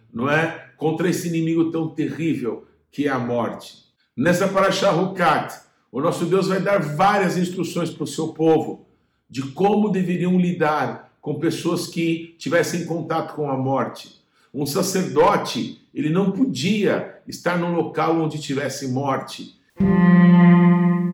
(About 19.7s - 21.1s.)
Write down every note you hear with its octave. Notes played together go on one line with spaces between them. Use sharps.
F3 G3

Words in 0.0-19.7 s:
não é? Contra esse inimigo tão terrível que é a morte. Nessa Parashah Hukat, o nosso Deus vai dar várias instruções para o seu povo de como deveriam lidar com pessoas que tivessem contato com a morte. Um sacerdote, ele não podia estar num local onde tivesse morte.